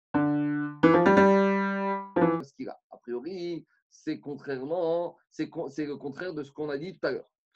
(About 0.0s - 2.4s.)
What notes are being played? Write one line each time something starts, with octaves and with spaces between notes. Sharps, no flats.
D3
E3
F3
G3
G3
F3
E3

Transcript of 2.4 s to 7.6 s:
A priori, c'est contrairement, c'est le contraire de ce qu'on a dit tout à l'heure.